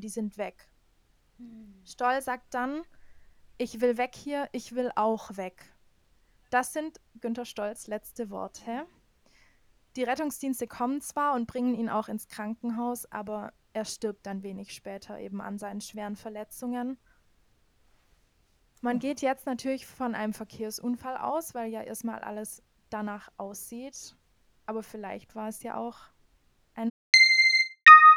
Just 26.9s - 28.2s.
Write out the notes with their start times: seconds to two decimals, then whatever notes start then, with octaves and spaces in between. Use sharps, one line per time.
27.14 C7
27.86 D#6 A#6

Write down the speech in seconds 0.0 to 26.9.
die sind weg. Stoll sagt dann, ich will weg hier, ich will auch weg. Das sind Günter Stolls letzte Worte. Die Rettungsdienste kommen zwar und bringen ihn auch ins Krankenhaus, aber er stirbt dann wenig später eben an seinen schweren Verletzungen. Man geht jetzt natürlich von einem Verkehrsunfall aus, weil ja erstmal alles danach aussieht. Aber vielleicht war es ja auch ein